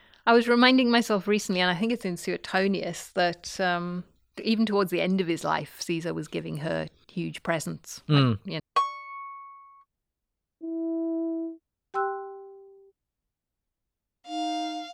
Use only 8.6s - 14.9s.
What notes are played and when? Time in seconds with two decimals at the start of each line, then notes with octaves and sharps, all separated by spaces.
8.76 C#6
10.63 E4
11.94 G4 G5 C6 E6 F#6
14.27 D#4 F5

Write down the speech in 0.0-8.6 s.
I was reminding myself recently, and I think it's in Suetonius, that um, even towards the end of his life, Caesar was giving her huge presents, like, you